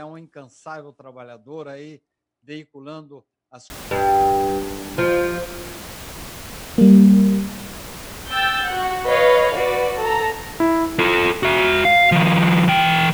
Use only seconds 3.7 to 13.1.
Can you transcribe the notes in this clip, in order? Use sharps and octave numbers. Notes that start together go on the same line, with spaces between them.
G2
F3
G3 A#3
G5 E6 G6 A6
F#4 F#5
B4 C#5 D#5 F5
F#4 B4 D5
A4 A#5
E4
F4 A4
F#4 E5
F5
D#3 F3
E3 G5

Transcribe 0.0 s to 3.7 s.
um incansável trabalhador aí, veiculando as